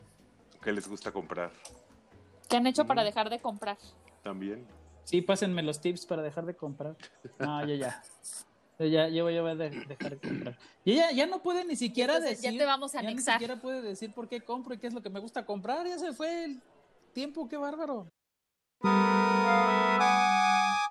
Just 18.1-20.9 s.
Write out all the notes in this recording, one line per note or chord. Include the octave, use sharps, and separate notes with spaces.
G3 A3 B3 A#4 D#6
F5
E5
F#5 G#5 D6 D#6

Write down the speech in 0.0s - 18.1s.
qué les gusta comprar ¿Qué han hecho para Mm. dejar de comprar? también. Sí, pásenme los tips para dejar de comprar. No, yo ya. Yo ya, yo voy a de- dejar de comprar. Y ella ya no puede ni siquiera Entonces, ya decir. te vamos a ya ni anexar. siquiera puede decir por qué compro y qué es lo que me gusta comprar. Ya se fue el tiempo, qué bárbaro.